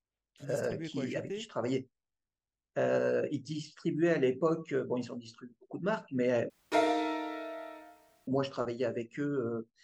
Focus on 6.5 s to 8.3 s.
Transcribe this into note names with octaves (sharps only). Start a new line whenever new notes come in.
D#4 A4 A#4 E5 F5